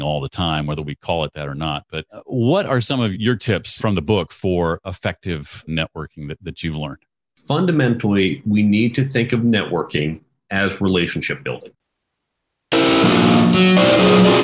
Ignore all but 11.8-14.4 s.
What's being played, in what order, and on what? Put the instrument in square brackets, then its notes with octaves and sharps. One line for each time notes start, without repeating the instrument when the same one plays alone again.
[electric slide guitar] E4 A#4 C5
F3 A#3 D4 F#4
F#3
D#4 E4 C5 D5
F#3 F4 G#4 B4 C5
C4 D4 F4 F#4 G#4 D5